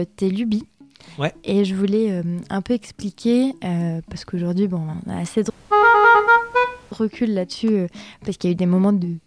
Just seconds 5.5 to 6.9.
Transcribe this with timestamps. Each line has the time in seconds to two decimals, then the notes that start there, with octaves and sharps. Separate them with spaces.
5.72 G#4
5.82 A#4
5.93 G#4
6.03 A#4
6.14 G#4
6.27 A#4
6.55 B4